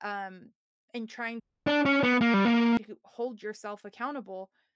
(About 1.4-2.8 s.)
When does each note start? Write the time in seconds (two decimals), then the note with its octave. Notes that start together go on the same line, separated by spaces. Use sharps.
1.67 D4
1.85 C#4
2.03 B3
2.21 A#3
2.34 G3
2.45 A#3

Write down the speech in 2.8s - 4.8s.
to hold yourself accountable